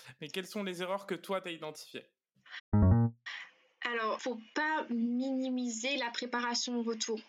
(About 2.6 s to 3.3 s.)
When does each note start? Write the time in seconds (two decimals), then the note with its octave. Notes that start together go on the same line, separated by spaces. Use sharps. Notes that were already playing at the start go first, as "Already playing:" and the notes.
2.73 G#2
2.82 F#2
2.91 A#2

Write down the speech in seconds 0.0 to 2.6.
mais quelles sont les erreurs que toi tu as identifiées?